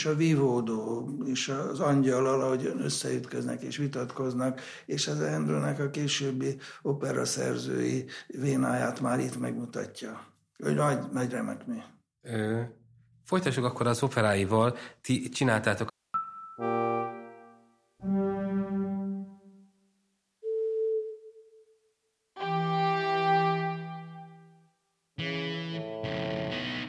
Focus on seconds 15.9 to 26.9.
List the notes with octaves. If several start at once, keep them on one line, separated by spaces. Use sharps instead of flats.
E6
A#2 G4
G3
A4
E3 G4
C#3 E3
A2
F2 C#3
B3 D#4